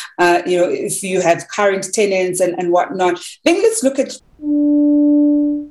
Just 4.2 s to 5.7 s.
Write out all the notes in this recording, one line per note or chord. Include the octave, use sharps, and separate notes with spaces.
D4